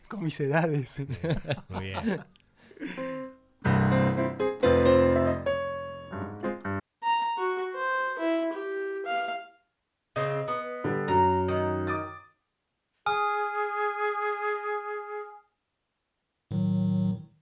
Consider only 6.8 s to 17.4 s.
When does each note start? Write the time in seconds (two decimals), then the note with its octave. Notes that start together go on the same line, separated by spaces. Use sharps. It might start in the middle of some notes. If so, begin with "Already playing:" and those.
7.03 A#5
7.37 F#4
7.74 C5
8.19 E4
8.53 G4
9.06 F5
10.16 C#3 C4 D#5
10.48 B3
10.84 D3 G3
11.08 F#2 A#5
11.48 D#3
11.87 D6 D#6 A6
13.06 G#4 G#5 D#6 F6
16.51 A2 D#3 F#3